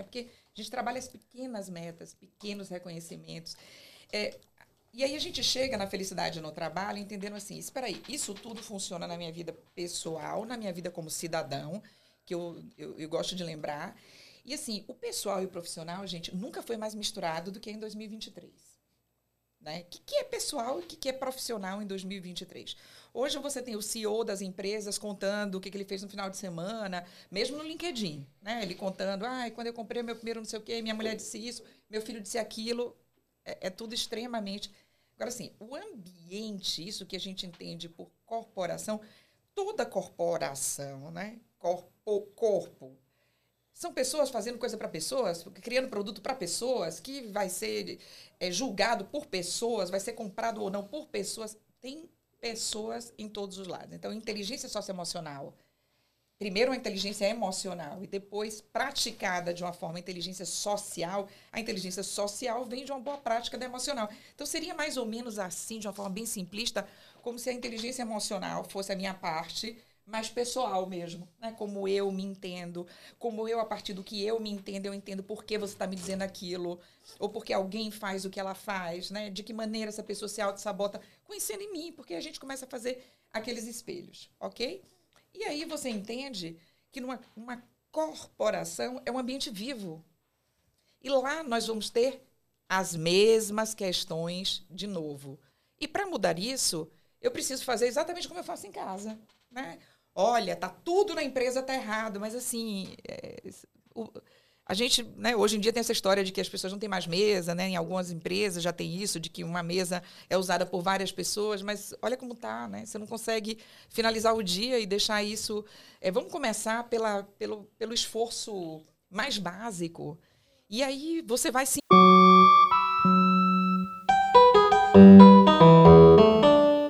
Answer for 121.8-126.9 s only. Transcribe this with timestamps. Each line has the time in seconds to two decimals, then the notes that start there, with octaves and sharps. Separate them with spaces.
121.91 F#3 F#4 C#6 D6
122.71 B5 E6
123.05 F#3
124.09 G5
124.35 B4
124.55 G#4
124.72 G5
124.95 G2
125.20 B4
125.47 D#4
125.61 E3
125.85 E2
126.18 A3
126.43 D4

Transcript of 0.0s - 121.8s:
Porque a gente trabalha as pequenas metas, pequenos reconhecimentos. É, e aí a gente chega na felicidade no trabalho entendendo assim, espera aí, isso tudo funciona na minha vida pessoal, na minha vida como cidadão, que eu, eu, eu gosto de lembrar. E assim, o pessoal e o profissional, gente, nunca foi mais misturado do que em 2023. Né? O que, é pessoal e o que, que é profissional em 2023? Hoje você tem o CEO das empresas contando o que, que ele fez no final de semana, mesmo no LinkedIn. Né? Ele contando, ah, quando eu comprei meu primeiro não sei o quê, minha mulher disse isso, meu filho disse aquilo. É, é tudo extremamente. Agora, assim, o ambiente, isso que a gente entende por corporação, toda corporação, né? Corpo, corpo, são pessoas fazendo coisa para pessoas, criando produto para pessoas, que vai ser é, julgado por pessoas, vai ser comprado ou não por pessoas. Tem pessoas em todos os lados. Então, inteligência socioemocional. Primeiro, a inteligência emocional e depois, praticada de uma forma inteligência social, a inteligência social vem de uma boa prática da emocional. Então, seria mais ou menos assim, de uma forma bem simplista, como se a inteligência emocional fosse a minha parte mais pessoal mesmo, né? Como eu me entendo, como eu, a partir do que eu me entendo, eu entendo por que você está me dizendo aquilo, ou porque alguém faz o que ela faz, né? De que maneira essa pessoa se auto-sabota, conhecendo em mim, porque a gente começa a fazer aqueles espelhos, ok? E aí você entende que numa uma corporação é um ambiente vivo. E lá nós vamos ter as mesmas questões de novo. E para mudar isso, eu preciso fazer exatamente como eu faço em casa, né? Olha, tá tudo na empresa tá errado, mas assim, é, o, a gente, né, hoje em dia tem essa história de que as pessoas não têm mais mesa, né? Em algumas empresas já tem isso, de que uma mesa é usada por várias pessoas, mas olha como tá, né? Você não consegue finalizar o dia e deixar isso. É, vamos começar pela, pelo, pelo esforço mais básico. E aí você vai se